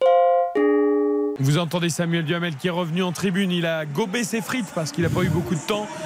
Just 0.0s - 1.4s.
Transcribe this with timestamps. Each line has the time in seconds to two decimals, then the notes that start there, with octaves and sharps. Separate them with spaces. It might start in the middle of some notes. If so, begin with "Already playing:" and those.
0.01 C5 F5
0.55 D4 G#4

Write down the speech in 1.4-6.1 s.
Vous entendez Samuel Duhamel qui est revenu en tribune. Il a gobé ses frites parce qu'il n'a pas eu beaucoup de temps,